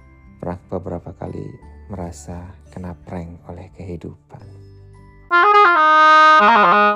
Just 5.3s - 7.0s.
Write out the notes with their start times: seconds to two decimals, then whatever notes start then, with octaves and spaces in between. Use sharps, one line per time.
5.32 F4
5.43 G#4
5.54 G#4
5.65 F4
5.76 D#4
6.40 G#3
6.48 A#3
6.56 G#3
6.64 F3
6.72 G#3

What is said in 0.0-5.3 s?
pernah beberapa kali merasa kena prank oleh kehidupan.